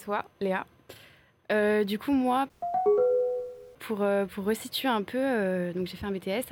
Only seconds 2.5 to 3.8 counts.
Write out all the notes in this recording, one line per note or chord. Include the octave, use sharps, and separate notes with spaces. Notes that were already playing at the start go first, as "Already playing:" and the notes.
F5
F#5
G#4
B4